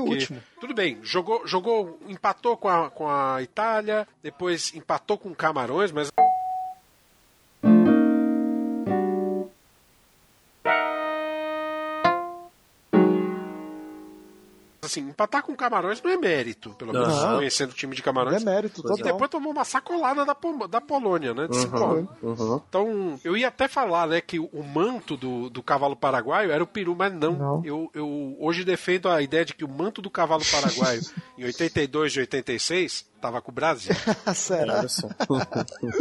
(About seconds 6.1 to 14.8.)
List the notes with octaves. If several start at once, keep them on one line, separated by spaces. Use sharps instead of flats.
F#5
F3 A3 D4
A#3 C#4 D#4
G3 D4 F#4
D#4 A#4 D#5 E5 F#5
F4
D#3 F#3 G#3